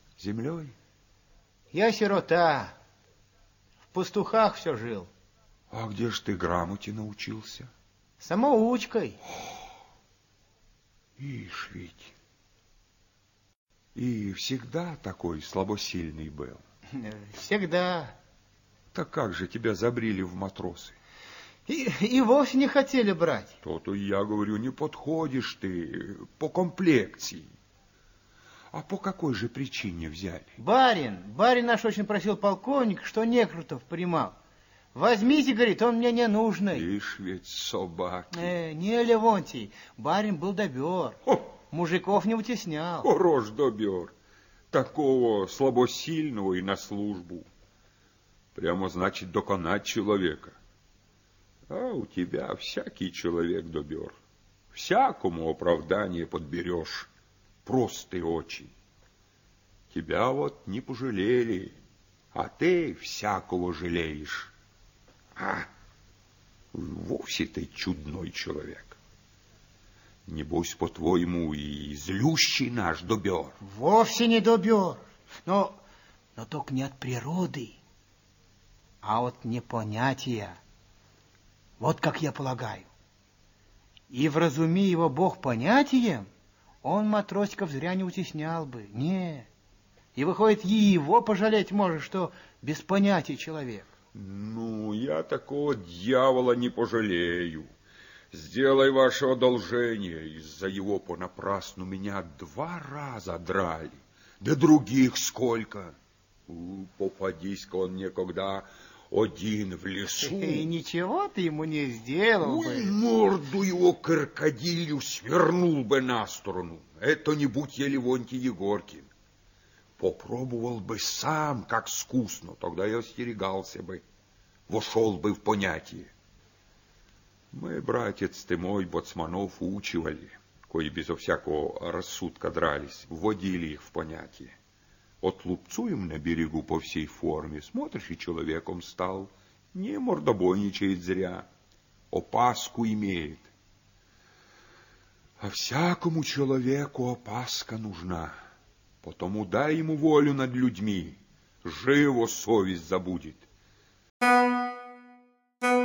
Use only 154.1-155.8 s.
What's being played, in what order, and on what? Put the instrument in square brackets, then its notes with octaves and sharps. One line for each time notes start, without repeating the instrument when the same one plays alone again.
[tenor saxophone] B3
B3